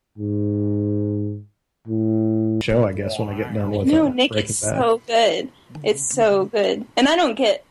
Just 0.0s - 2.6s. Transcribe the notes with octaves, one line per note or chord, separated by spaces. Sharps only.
G#2
A2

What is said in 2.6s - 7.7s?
show. I guess when I get done with No, uh, Nick Breaking is Bad. so good. It's so good, and I don't get